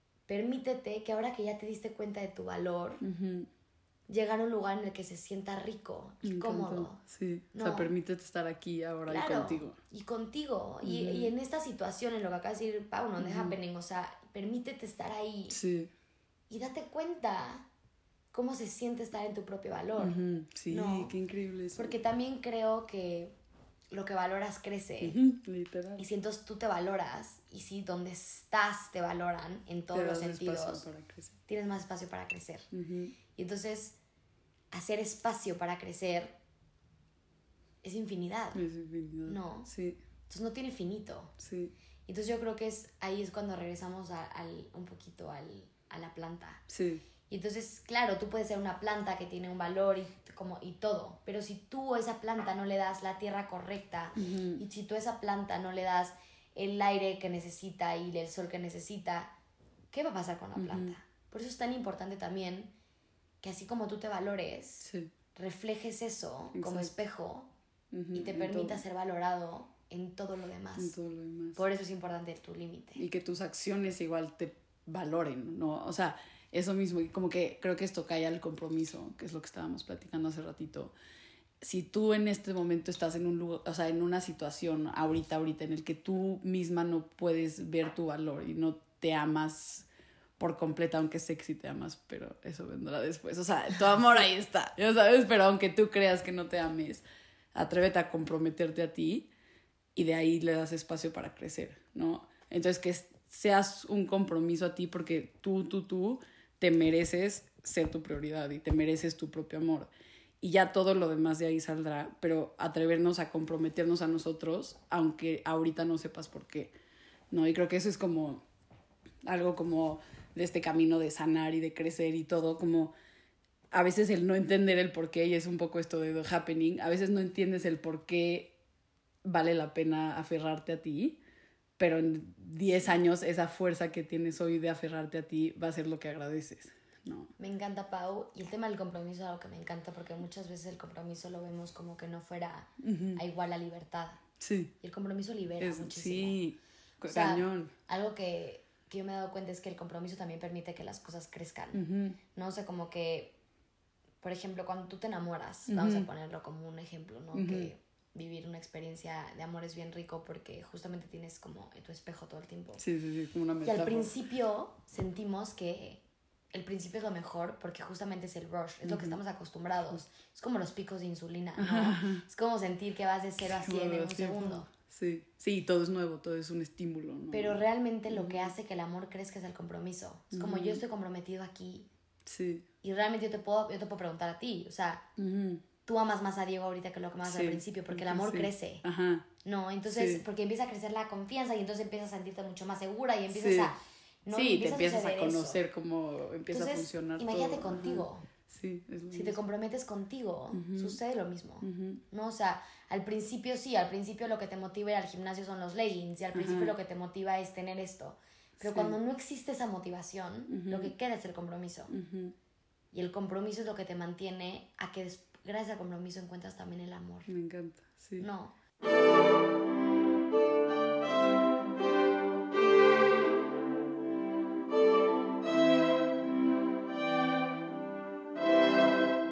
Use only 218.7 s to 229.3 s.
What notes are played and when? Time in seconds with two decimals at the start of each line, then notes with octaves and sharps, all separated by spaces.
218.85 E3 G3 C4 E4 A4 D5
219.59 G3 C4 E4
220.32 D3 A3 D4 A4 D5
220.69 D5 G5
221.05 G3 C4 E4 C5 E5
221.78 G3 D4 G4 C5
222.52 D3 A3 D4 G4 C5
223.26 D3 C4 E4
223.99 G3 C4 E4
224.72 G3 C4 E4 A4 D5
225.45 E3 C4 E4 C5 E5
226.19 G3 C4 E4
226.92 E3 C4 E4 D5 G5
227.66 G3 D4
228.39 E3 G3 C4 E4 C5 E5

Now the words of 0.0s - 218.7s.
permítete que ahora que ya te diste cuenta de tu valor, llegar a un lugar en el que se sienta rico y cómodo. Sí, o sea, permítete estar aquí ahora y contigo. Y contigo. y, y, en esta situación, en lo que acaba de decir Pau, no uh happening, o sea, permítete estar ahí. Sí. Y date cuenta cómo se siente estar en tu propio valor. Sí, qué increíble eso. Porque también creo que lo que valoras crece. Literal. Y si entonces tú te valoras y si donde estás te valoran en todos los sentidos, tienes más espacio para crecer. Y entonces hacer espacio para crecer es infinidad. Es infinidad. No. Sí. Entonces no tiene finito. Sí. Entonces yo creo que es ahí es cuando regresamos al, un poquito al, a la planta. Sí. Y entonces, claro, tú puedes ser una planta que tiene un valor y, como, y todo, pero si tú a esa planta no le das la tierra correcta y si tú a esa planta no le das el aire que necesita y el sol que necesita, ¿qué va a pasar con la planta? Por eso es tan importante también que así como tú te valores, reflejes eso como espejo y te permita ser valorado en todo lo demás. En todo lo demás. Por eso es importante tu límite. Y que tus acciones igual te valoren, ¿no? O sea, eso mismo, y como que creo que esto cae al compromiso, que es lo que estábamos platicando hace ratito. Si tú en este momento estás en un lugar, o sea, en una situación ahorita, ahorita, en el que tú misma no puedes ver tu valor y no te amas por completa, aunque sexy te amas, pero eso vendrá después. O sea, tu amor ahí está, ya sabes, pero aunque tú creas que no te ames, atrévete a comprometerte a ti y de ahí le das espacio para crecer, ¿no? Entonces que seas un compromiso a ti porque tú, tú, tú te mereces ser tu prioridad y te mereces tu propio amor. Y ya todo lo demás de ahí saldrá, pero atrevernos a comprometernos a nosotros, aunque ahorita no sepas por qué, ¿no? Y creo que eso es como algo como de este camino de sanar y de crecer y todo, como a veces el no entender el por qué, y es un poco esto de happening, a veces no entiendes el por qué vale la pena aferrarte a ti, pero en 10 años esa fuerza que tienes hoy de aferrarte a ti va a ser lo que agradeces. No. Me encanta, Pau. Y el tema del compromiso es algo que me encanta porque muchas veces el compromiso lo vemos como que no fuera a igual a libertad. Sí. Y el compromiso libera muchísimo. Sí, cañón. Algo que, que, yo me he dado cuenta es que el compromiso también permite que las cosas crezcan. No o sé, sea, como que, por ejemplo, cuando tú te enamoras, vamos a ponerlo como un ejemplo, ¿no? Que vivir una experiencia de amor es bien rico porque justamente tienes como tu espejo todo el tiempo. Sí, sí, sí, como una metáfora. Y al principio sentimos que el principio es lo mejor porque justamente es el rush, es lo que estamos acostumbrados. Es como los picos de insulina, ¿no? Es como sentir que vas de 0 a 100 en un segundo. Sí, sí, todo es nuevo, todo es un estímulo, ¿no? Pero realmente lo que hace que el amor crezca es el compromiso. Es como yo estoy comprometido aquí. Sí. Y realmente yo te puedo, yo te puedo preguntar a ti, o sea, tú amas más a Diego ahorita que lo que amas al principio, porque el amor crece. Ajá. No, entonces, porque empieza a crecer la confianza y entonces empiezas a sentirte mucho más segura y empiezas a... ¿no? Sí, te empiezas a, conocer cómo empieza a funcionar imagínate contigo. Sí, es Si te comprometes contigo, sucede lo mismo. ¿No? O sea, al principio sí, al principio lo que te motiva ir al gimnasio son los leggings y al principio lo que te motiva es tener esto. Pero cuando no existe esa motivación, lo que queda es el compromiso. Y el compromiso es lo que te mantiene a que gracias al compromiso encuentras también el amor. Me encanta, sí. No,